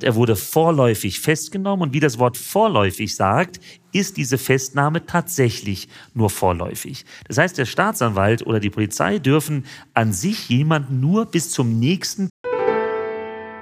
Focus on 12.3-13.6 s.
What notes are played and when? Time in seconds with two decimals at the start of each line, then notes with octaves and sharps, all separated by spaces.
12.44 B4
12.52 A4
12.59 G4
12.67 A3 A4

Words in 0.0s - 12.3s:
Er wurde vorläufig festgenommen. Und wie das Wort vorläufig sagt, ist diese Festnahme tatsächlich nur vorläufig. Das heißt, der Staatsanwalt oder die Polizei dürfen an sich jemanden nur bis zum nächsten